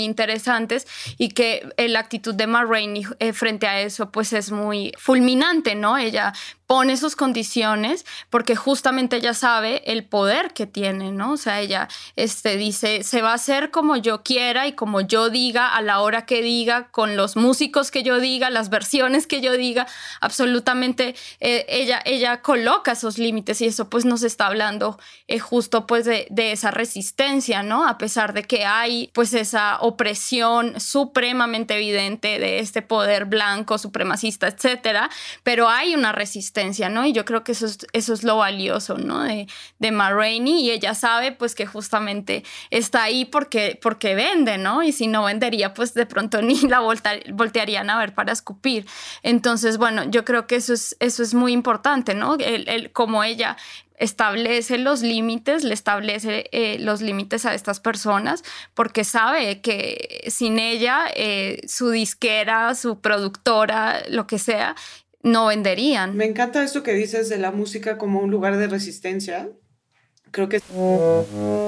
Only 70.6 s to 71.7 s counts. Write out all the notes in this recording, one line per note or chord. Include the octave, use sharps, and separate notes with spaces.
F#3
E3
G#2
G#2
G#3